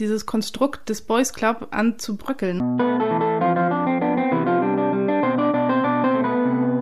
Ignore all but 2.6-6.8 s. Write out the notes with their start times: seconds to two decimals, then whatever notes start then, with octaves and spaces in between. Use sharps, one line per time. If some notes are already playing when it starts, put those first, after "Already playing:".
Already playing: B2
2.79 A3 B3 B4
3.00 A3 A4
3.11 E3
3.21 A3 A4
3.41 F2 F3 F4
3.56 F3 F4
3.71 F2 D4
3.87 C4
4.01 B3 D4
4.17 C4
4.32 C3 E3 E4
4.47 F3 F4
4.62 G3 D4
4.78 D4
4.93 G3
5.08 D4
5.23 B2 C4 C5
5.38 D4 D5
5.53 B2 D4 D5
5.69 C4 C5
5.84 B2 D4 D5
6.04 C4 C5
6.14 A3
6.24 B3 B4
6.45 C3